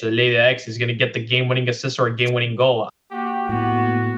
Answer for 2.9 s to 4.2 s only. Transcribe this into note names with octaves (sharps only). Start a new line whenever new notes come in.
A#3 F#4 G4
A2 B3 F#4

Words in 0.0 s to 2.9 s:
The Lady X is gonna get the game-winning assist or a game-winning goal.